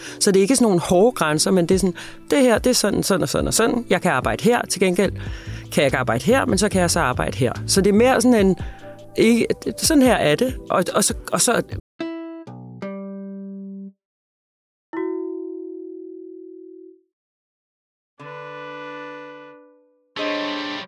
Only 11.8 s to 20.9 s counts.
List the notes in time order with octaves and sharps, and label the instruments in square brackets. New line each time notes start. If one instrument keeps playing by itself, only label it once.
[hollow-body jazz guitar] E4
B1
G3
[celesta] E4 F#4
[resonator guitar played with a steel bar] D3 [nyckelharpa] D4 B4
[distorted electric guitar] G3 A3 [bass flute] D4 [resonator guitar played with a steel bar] G#4 D#5 [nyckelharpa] C5 C#5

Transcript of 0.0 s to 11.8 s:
Så det er ikke sådan nogle hårde grænser, men det er sådan, det her, det er sådan, sådan og sådan og sådan. Jeg kan arbejde her, til gengæld kan jeg ikke arbejde her, men så kan jeg så arbejde her. Så det er mere sådan en, ikke, sådan her er det, og, og, så, og så,